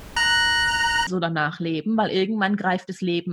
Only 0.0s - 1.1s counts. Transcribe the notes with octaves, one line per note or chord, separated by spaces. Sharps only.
A#5 F#6